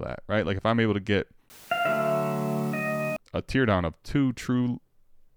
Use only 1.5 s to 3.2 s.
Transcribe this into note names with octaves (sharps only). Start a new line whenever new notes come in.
F5
D3 F#3 A3 E5
D#5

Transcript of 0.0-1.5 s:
that, right? Like if I'm able to get